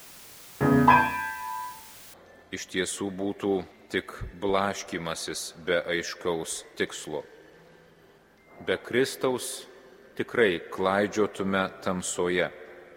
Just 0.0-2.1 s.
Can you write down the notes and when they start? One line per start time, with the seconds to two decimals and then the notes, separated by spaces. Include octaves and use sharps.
0.61 E2 C#3
0.87 A5 B5 G6 G#6 D7 D#7